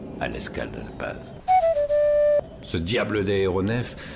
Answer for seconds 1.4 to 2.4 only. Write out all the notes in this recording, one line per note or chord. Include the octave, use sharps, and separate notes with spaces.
F#5
E5
D5
D5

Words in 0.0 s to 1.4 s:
à l'escale de la Paz.